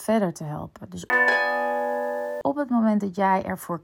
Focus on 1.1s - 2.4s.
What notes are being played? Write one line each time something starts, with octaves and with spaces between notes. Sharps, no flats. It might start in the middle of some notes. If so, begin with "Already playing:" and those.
Already playing: B3 D4 F4
G#5